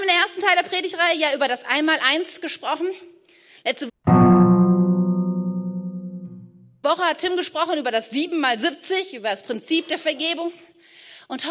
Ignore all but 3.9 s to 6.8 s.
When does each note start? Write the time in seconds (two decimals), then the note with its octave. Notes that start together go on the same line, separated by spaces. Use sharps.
4.07 B2 F3 F#3